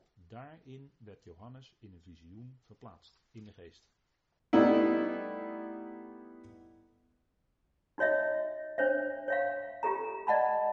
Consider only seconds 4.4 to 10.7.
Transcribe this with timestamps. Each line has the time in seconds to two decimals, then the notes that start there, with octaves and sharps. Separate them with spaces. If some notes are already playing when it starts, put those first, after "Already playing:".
4.53 G3 A3 B3 D#4 E4
7.98 D#4 F#4 C#5 D#5 E5
8.78 D4 C5 C#5 E5
9.28 C#5 E5 F5
9.83 F4 G4 A4 A#5
10.27 D5 D#5 F#5 A5 B5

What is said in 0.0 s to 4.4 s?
daarin werd Johannes in een visioen verplaatst, in de geest.